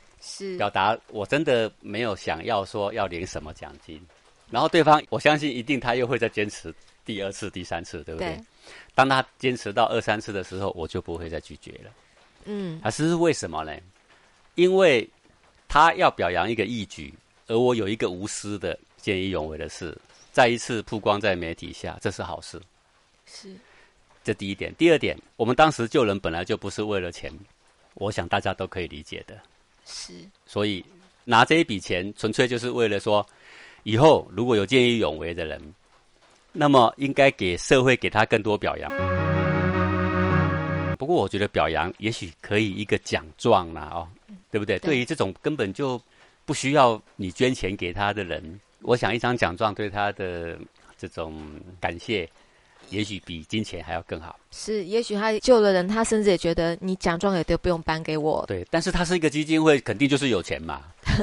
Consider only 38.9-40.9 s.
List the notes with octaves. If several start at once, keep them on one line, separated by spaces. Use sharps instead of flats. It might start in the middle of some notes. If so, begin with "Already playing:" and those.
Already playing: C#4
F#2
D#3
F#3
F#2
F#2 D#4
F#3
F#2
D#3 C#4
D#3
F#2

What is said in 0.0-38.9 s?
是，表达我真的没有想要说要领什么奖金。然后对方，我相信一定他又会再坚持第二次、第三次，对不对？对，当他坚持到二三次的时候，我就不会再拒绝了。嗯，啊，这是为什么呢？因为他要表扬一个义举，而我有一个无私的见义勇为的事，再一次曝光在媒体下，这是好事。是，这第一点。第二点，我们当时救人本来就不是为了钱，我想大家都可以理解的。是，所以拿这一笔钱，纯粹就是为了说，以后如果有见义勇为的人，那么应该给社会给他更多表扬。